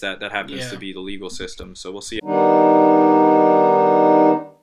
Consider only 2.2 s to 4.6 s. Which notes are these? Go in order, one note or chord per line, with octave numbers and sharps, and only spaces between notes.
D#3 G3 B3 D4 D#4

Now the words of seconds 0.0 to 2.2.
that that happens Yeah. to be the legal system so we'll see